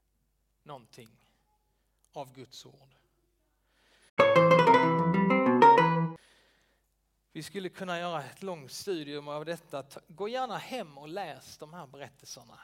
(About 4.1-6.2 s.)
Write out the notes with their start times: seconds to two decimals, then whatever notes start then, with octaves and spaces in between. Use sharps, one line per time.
4.19 A2 C#5
4.36 E3 C5
4.51 B1 C5
4.59 B4
4.67 C3 A#4
4.74 B4
4.83 E3
4.99 F2
5.14 G3
5.30 C4
5.46 B2
5.62 C#3 A#4
5.78 E3 B4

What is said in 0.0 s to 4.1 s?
någonting av Guds ord.